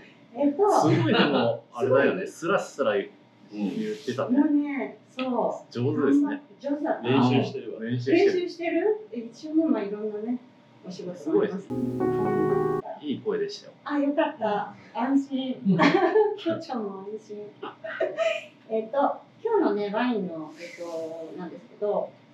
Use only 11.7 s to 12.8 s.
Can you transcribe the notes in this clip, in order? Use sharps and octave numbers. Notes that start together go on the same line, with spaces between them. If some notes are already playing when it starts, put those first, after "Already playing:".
Already playing: B2 C4 D#4 G#4
B2
D#3 F#4
G#3
F#4
D#3
G4